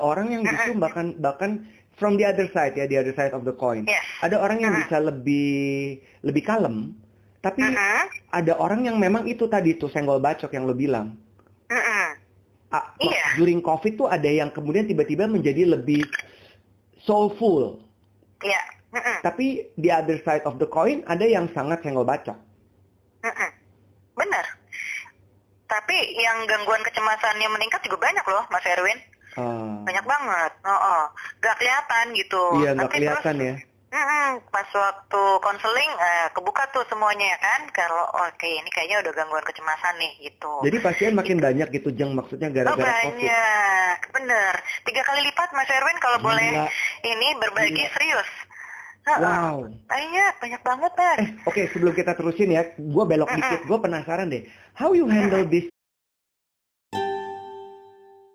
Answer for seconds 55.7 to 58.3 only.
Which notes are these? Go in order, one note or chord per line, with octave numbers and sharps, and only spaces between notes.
G4 G5 A5